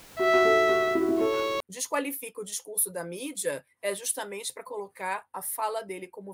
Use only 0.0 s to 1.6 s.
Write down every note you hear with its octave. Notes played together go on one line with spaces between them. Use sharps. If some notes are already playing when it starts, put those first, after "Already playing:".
F#4 E5
F#4
A4
F#4
E4
F#4
E4
A4 C#5